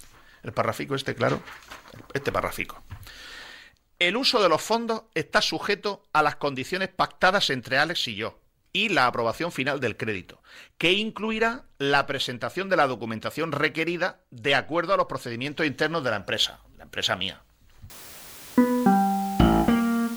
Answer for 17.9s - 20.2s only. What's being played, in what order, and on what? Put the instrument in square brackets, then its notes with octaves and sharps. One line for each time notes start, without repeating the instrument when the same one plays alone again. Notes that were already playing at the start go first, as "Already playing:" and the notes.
[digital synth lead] B3
G3
[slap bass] A1
A#3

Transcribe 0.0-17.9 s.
El parrafico este, claro. Este parrafico. El uso de los fondos está sujeto a las condiciones pactadas entre Alex y yo y la aprobación final del crédito, que incluirá la presentación de la documentación requerida de acuerdo a los procedimientos internos de la empresa, la empresa mía.